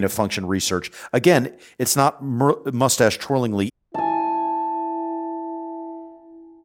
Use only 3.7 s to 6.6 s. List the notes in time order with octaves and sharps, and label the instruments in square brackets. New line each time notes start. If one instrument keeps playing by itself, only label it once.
[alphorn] E4 [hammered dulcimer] G#5 A5